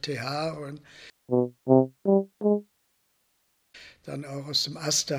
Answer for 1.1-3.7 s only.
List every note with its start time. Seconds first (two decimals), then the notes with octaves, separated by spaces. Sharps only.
1.31 B2
1.68 C3
2.06 G3
2.42 G#3